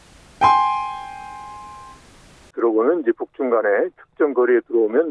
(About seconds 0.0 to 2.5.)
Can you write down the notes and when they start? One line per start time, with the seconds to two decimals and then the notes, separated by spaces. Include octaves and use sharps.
0.41 G5 G#5 C6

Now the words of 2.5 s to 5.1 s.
들어보면 이제 북중 간에 특정 거리에 들어오면